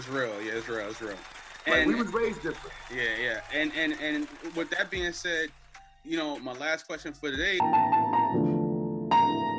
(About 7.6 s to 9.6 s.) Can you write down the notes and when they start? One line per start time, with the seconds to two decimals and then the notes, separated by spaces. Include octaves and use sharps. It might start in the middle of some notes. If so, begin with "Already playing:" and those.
Already playing: E3 A#3 G5 A5 A#5
7.73 A5
7.92 A5
8.13 A#5
8.32 E2 D3 F3 A3
9.11 A#5